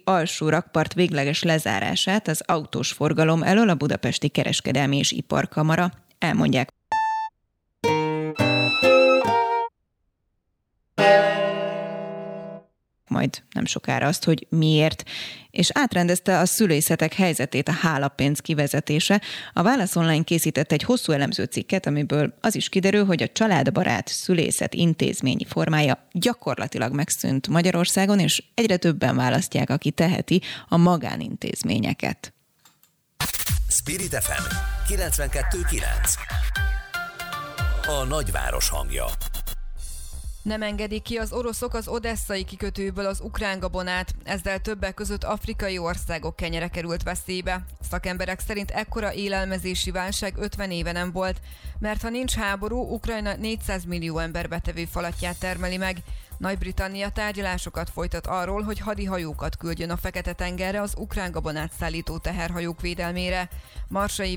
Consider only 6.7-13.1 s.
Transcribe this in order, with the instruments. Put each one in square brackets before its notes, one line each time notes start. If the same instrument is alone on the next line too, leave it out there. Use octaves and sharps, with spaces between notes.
[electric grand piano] A5
[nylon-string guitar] D#3 A#4
[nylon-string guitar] B2 D4 G4 [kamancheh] E6
[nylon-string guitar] C4 F4 G#4
[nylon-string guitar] G4 F5 [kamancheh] A#4
[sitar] E3 G3 G#3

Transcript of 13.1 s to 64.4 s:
majd nem sokára azt, hogy miért, és átrendezte a szülészetek helyzetét a hálapénz kivezetése. A Válasz Online készített egy hosszú elemző cikket, amiből az is kiderül, hogy a családbarát szülészet intézményi formája gyakorlatilag megszűnt Magyarországon, és egyre többen választják, aki teheti, a magánintézményeket. Spirit FM 92.9 A nagyváros hangja nem engedik ki az oroszok az odesszai kikötőből az ukrán gabonát, ezzel többek között afrikai országok kenyere került veszélybe. Szakemberek szerint ekkora élelmezési válság 50 éve nem volt, mert ha nincs háború, Ukrajna 400 millió ember betevő falatját termeli meg. Nagy-Britannia tárgyalásokat folytat arról, hogy hadihajókat küldjön a Fekete-tengerre az ukrán gabonát szállító teherhajók védelmére. Marsai